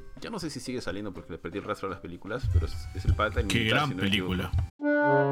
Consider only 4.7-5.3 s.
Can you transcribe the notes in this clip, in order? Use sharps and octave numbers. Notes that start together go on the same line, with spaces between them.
D4
C#3